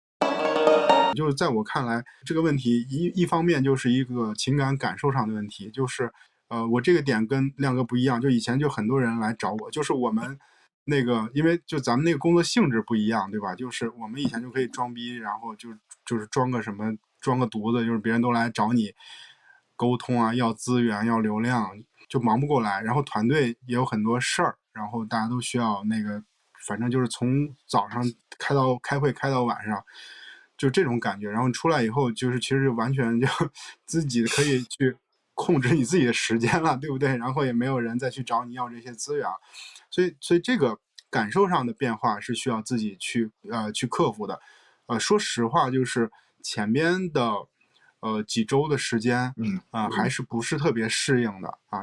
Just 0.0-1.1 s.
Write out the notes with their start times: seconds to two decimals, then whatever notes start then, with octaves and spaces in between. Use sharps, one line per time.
0.21 C#4 E4
0.39 D#3
0.45 C#5
0.56 D#3
0.67 D#5
0.73 G3
0.89 C#4 A#5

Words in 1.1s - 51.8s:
就是在我看来，这个问题一一方面就是一个情感感受上的问题。就是，呃，我这个点跟亮哥不一样。就以前就很多人来找我，就是我们那个，因为就咱们那个工作性质不一样，对吧？就是我们以前就可以装逼，然后就就是装个什么，装个犊子，就是别人都来找你沟通啊，要资源，要流量，就忙不过来。然后团队也有很多事儿，然后大家都需要那个。反正就是从早上开到开会开到晚上，就这种感觉。然后出来以后，就是其实完全就自己可以去控制你自己的时间了，对不对？然后也没有人再去找你要这些资源，所以所以这个感受上的变化是需要自己去呃去克服的。呃，说实话，就是前边的呃几周的时间，嗯。啊，还是不是特别适应的啊。